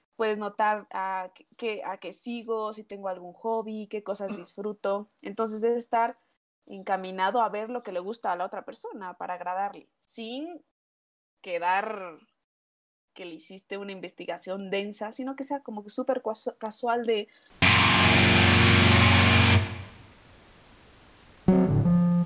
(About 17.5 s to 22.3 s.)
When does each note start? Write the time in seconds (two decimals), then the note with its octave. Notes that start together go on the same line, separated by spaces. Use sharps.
17.63 F#2 A#2
21.48 F#3 C4
21.68 F1 A2 D3
21.85 F3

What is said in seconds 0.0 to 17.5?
puedes notar a qué, a qué sigo, si tengo algún hobby, qué cosas disfruto. Entonces es estar encaminado a ver lo que le gusta a la otra persona para agradarle, sin quedar que le hiciste una investigación densa, sino que sea como súper casual de,